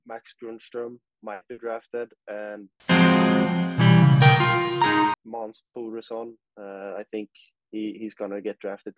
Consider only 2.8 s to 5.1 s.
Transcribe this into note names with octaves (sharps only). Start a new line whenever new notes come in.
F3 F#3 G#3 C4
B2 E3 G3
C#3
B1 A#4 G5
F4
D#4 G#4 A#5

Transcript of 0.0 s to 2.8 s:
Max Grundstrom might be drafted, and